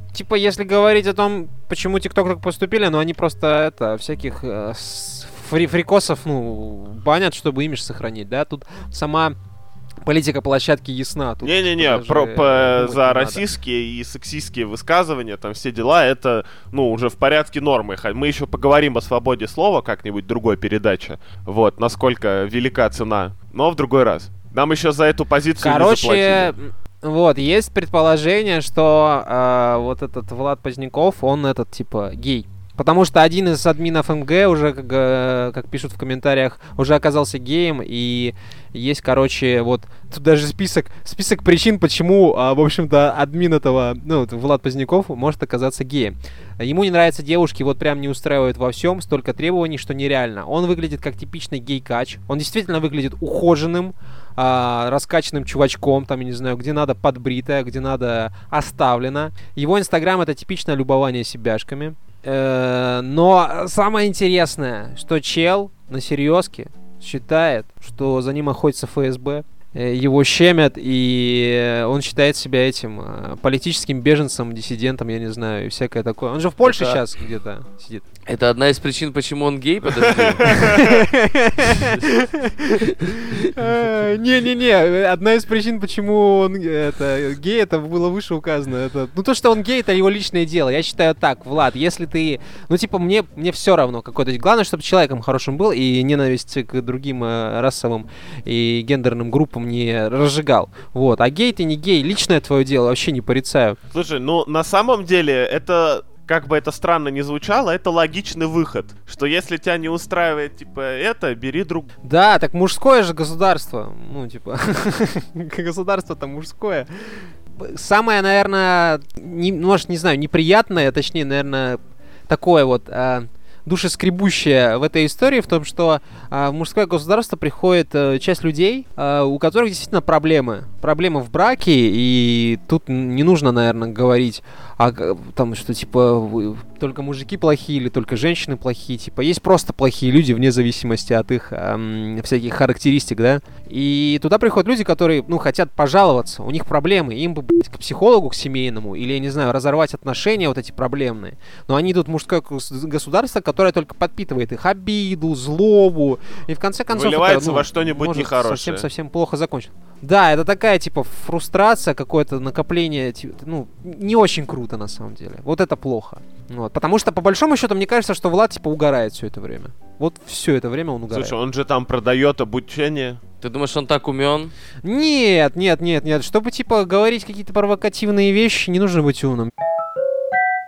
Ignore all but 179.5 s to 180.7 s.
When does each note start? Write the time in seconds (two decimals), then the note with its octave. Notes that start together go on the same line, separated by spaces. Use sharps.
179.58 E5 G#5
179.79 E6
179.96 C5 C#5
180.32 F#5 G6 B6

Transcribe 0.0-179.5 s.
Типа, если говорить о том, почему ТикТок так поступили, ну, они просто, это, всяких э, фри- фрикосов, ну, банят, чтобы имидж сохранить, да? Тут сама политика площадки ясна. Не-не-не, про, по- за не надо. российские и сексистские высказывания, там все дела, это, ну, уже в порядке нормы. Мы еще поговорим о свободе слова как-нибудь в другой передаче. Вот, насколько велика цена. Но в другой раз. Нам еще за эту позицию не Короче, заплатили. Вот, есть предположение, что э, вот этот Влад Поздняков, он этот, типа, гей. Потому что один из админов МГ уже, как, э, как пишут в комментариях, уже оказался геем, и есть, короче, вот, тут даже список, список причин, почему, а, в общем-то, админ этого, ну, Влад Поздняков может оказаться геем. Ему не нравятся девушки, вот прям не устраивают во всем, столько требований, что нереально. Он выглядит как типичный гей-кач, он действительно выглядит ухоженным, а, раскачанным чувачком, там, я не знаю, где надо подбритое, где надо оставлено. Его инстаграм это типичное любование себяшками. Э, Но самое интересное, что чел на серьезке считает, что за ним охотится ФСБ, его щемят, и он считает себя этим э, политическим беженцем, диссидентом, я не знаю, и всякое такое. Он же в Польше Это- сейчас где-то сидит. Это одна из причин, почему он гей, подожди. Э, Не-не-не, одна из причин, почему он э, это гей, это было выше указано. Это, ну то, что он гей, это его личное дело. Я считаю так, Влад, если ты, ну типа мне мне все равно какой-то. Главное, чтобы человеком хорошим был и ненависть к другим э, расовым и гендерным группам не разжигал. Вот, а гей ты не гей, личное твое дело, вообще не порицаю. Слушай, ну, на самом деле, это... Как бы это странно не звучало, это логичный выход. Что если тебя не устраивает, типа, это, бери друг... Да, так мужское же государство. Ну, типа, государство-то мужское. Самое, наверное, не, может, не знаю, неприятное, точнее, наверное, такое вот. а, душескребущее в этой истории в том, что а, в мужское государство приходит а, часть людей, а, у которых действительно проблемы. Проблемы в браке, и тут не нужно, наверное, говорить а там что типа только мужики плохие или только женщины плохие, типа есть просто плохие люди вне зависимости от их эм, всяких характеристик, да. И туда приходят люди, которые, ну, хотят пожаловаться, у них проблемы, им бы к психологу, к семейному, или, я не знаю, разорвать отношения вот эти проблемные. Но они в мужское государство, которое только подпитывает их обиду, злобу, и в конце концов... Выливается это, ну, во что-нибудь нехорошее. Совсем-совсем плохо закончится. Да, это такая, типа, фрустрация, какое-то накопление, типа, ну, не очень круто, на самом деле. Вот это плохо. Вот, потому что, по большому счету, мне кажется, что Влад, типа, угорает все это время. Вот все это время он угорает. Слушай, он же там продает обучение. Ты думаешь, он так умен? Нет, нет, нет, нет. Чтобы, типа, говорить какие-то провокативные вещи, не нужно быть умным.